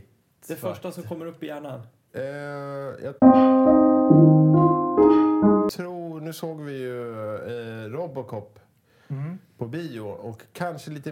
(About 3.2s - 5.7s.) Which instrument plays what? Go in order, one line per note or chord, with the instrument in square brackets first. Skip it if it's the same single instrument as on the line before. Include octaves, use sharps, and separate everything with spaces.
[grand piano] C4 [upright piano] D#5
[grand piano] D#4 [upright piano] D#5
[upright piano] D#3
F4
[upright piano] D#4 [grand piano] G#4
[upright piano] G#3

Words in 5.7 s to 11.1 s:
tror... Nu såg vi ju eh, Robocop Mm. på bio och kanske lite